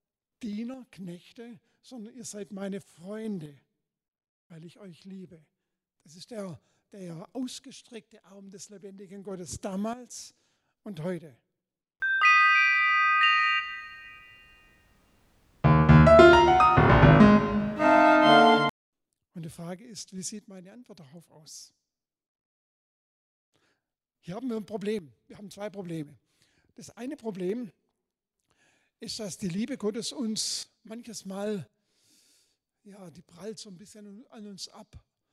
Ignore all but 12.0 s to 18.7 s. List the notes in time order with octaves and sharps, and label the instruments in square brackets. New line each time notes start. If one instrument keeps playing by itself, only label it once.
[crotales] G6
D#6 B6 D#7
D7
A#6 F7
[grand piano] D#2
D#2
E5
F4
A#5
F#5
D#6
D1
A#1
G#1
G#3
[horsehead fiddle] C4 F5 [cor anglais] D#4 [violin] E5 A5
[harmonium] D3 A#3 D4 [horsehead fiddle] F5 [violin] C6